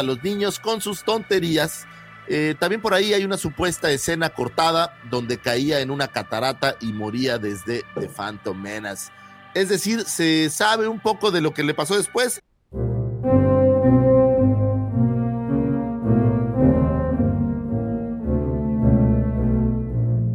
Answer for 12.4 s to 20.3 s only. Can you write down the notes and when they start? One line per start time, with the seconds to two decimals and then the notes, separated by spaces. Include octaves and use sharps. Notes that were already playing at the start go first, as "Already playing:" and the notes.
12.73 C2 A#2
13.27 G1 G2 C4
13.82 C2 B2 C4
14.38 G#1 G#2 C4
14.94 B1 B2 A#3
15.48 C#3
15.53 C#2
16.03 B1 A2 A#3
16.59 F1 D#2 C#3 C4
17.14 G1 G2 A#3
17.69 A1 A2 A#3
18.24 D2 C3 A3
18.80 C#2 B2
19.35 B1 B2
19.90 A#1 A#2